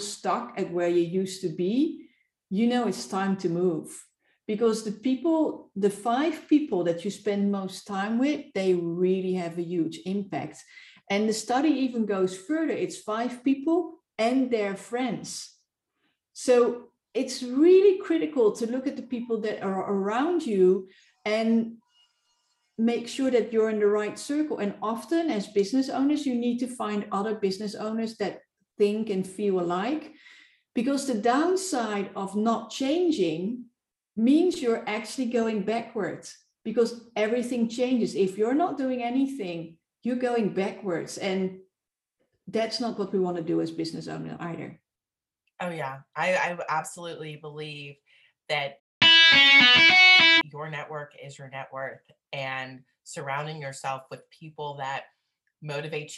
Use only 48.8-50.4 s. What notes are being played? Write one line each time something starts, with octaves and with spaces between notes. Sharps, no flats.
E4
C#4
B3
E4
F#4
E4